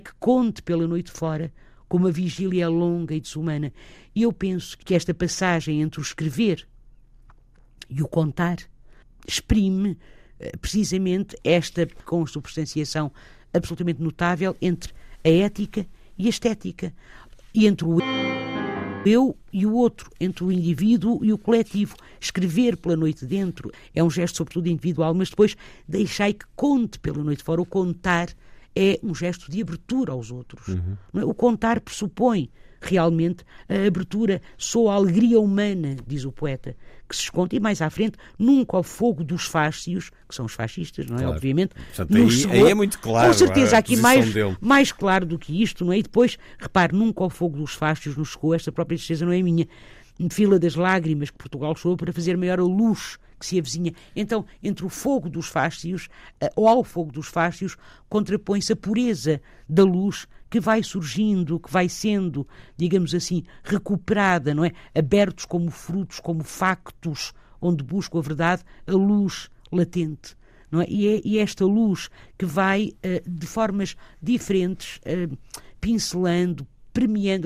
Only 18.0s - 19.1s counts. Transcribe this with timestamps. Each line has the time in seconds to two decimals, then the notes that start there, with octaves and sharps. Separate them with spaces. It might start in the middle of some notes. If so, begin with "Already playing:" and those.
Already playing: A2 C4
18.13 E3 G3
18.34 E3
18.55 G#3 C4 D#4 G4
18.76 G2